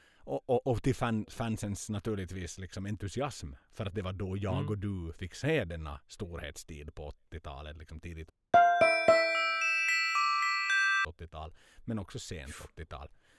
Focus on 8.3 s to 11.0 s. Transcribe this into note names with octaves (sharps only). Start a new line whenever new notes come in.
F5 G6
E5 D7
E5 B6
E6
E7
B6
D6
B6
G6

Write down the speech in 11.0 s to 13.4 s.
80-tal. Men också sent 80-tal.